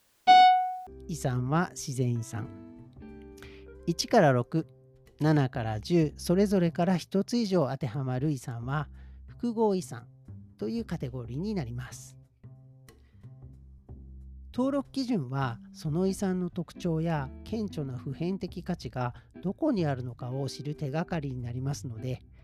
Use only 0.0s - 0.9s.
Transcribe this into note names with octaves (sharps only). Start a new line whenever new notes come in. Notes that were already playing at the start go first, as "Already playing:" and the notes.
F#5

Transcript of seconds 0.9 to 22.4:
遺産は自然遺産 1から67から10それぞれから1つ以上当てはまる遺産は 複合遺産というカテゴリーになります登録基準はその遺産の特徴や顕著な普遍的価値がどこにあるのかを知る手がかりになりますので